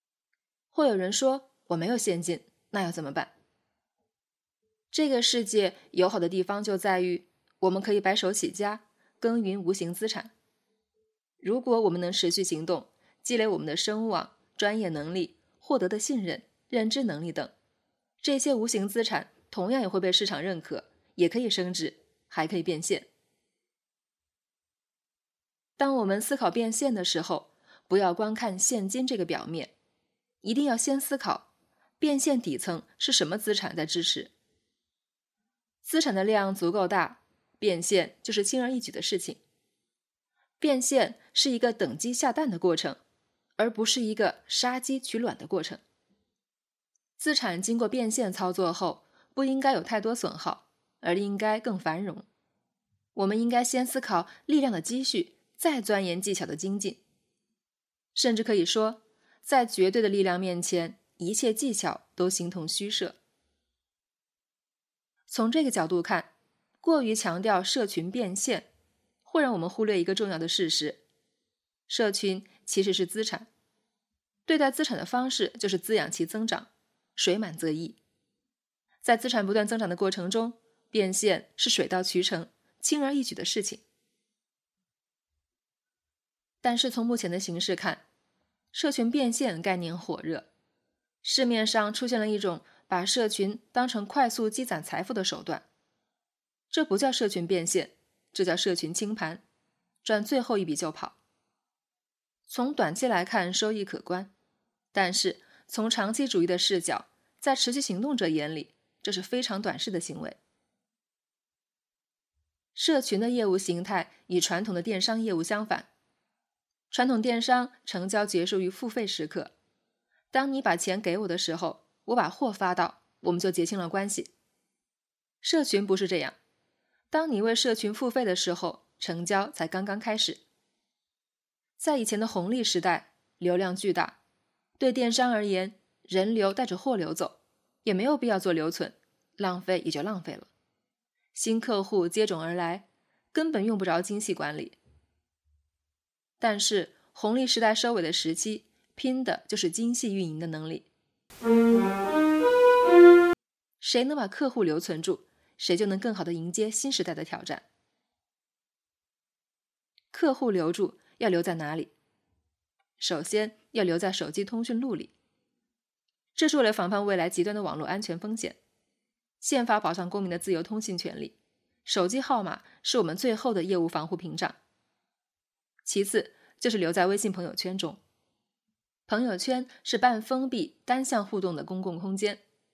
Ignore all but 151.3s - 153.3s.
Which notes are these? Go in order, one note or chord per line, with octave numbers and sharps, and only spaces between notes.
A#3
G3
D#4
B4
F4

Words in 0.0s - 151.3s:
会有人说我没有现金，那要怎么办？这个世界友好的地方就在于，我们可以白手起家，耕耘无形资产。如果我们能持续行动，积累我们的声望、专业能力、获得的信任、认知能力等，这些无形资产同样也会被市场认可，也可以升值，还可以变现。当我们思考变现的时候，不要光看现金这个表面，一定要先思考变现底层是什么资产在支持。资产的量足够大，变现就是轻而易举的事情。变现是一个等鸡下蛋的过程，而不是一个杀鸡取卵的过程。资产经过变现操作后，不应该有太多损耗，而应该更繁荣。我们应该先思考力量的积蓄，再钻研技巧的精进。甚至可以说，在绝对的力量面前，一切技巧都形同虚设。从这个角度看，过于强调社群变现。会让我们忽略一个重要的事实：社群其实是资产。对待资产的方式就是滋养其增长，水满则溢。在资产不断增长的过程中，变现是水到渠成、轻而易举的事情。但是从目前的形势看，社群变现概念火热，市面上出现了一种把社群当成快速积攒财富的手段，这不叫社群变现。这叫社群清盘，赚最后一笔就跑。从短期来看，收益可观，但是从长期主义的视角，在持续行动者眼里，这是非常短视的行为。社群的业务形态与传统的电商业务相反，传统电商成交结束于付费时刻，当你把钱给我的时候，我把货发到，我们就结清了关系。社群不是这样。当你为社群付费的时候，成交才刚刚开始。在以前的红利时代，流量巨大，对电商而言，人流带着货流走，也没有必要做留存，浪费也就浪费了。新客户接踵而来，根本用不着精细管理。但是红利时代收尾的时期，拼的就是精细运营的能力。